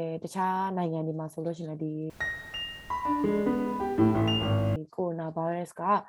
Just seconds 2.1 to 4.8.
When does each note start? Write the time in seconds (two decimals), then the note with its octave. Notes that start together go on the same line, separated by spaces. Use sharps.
2.20 A#6
2.54 F7
2.90 B5
3.05 D4
3.24 G#3
3.46 B3
3.80 G4
3.98 A2
4.15 A1
4.28 F7
4.41 G#1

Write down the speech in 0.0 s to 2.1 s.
တခြားနိုင်ငံတွေမှာဆိုလို့ရှိရင်လည်းဒီ